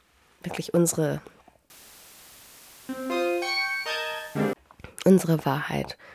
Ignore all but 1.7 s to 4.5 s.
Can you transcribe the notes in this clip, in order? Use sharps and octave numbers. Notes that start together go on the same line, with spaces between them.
C4
F4 C5 D#6
G5 C#6 C#7
A#4 D#5 A5 G6 G#6
D3 G3 G#3 A#3 C4 D4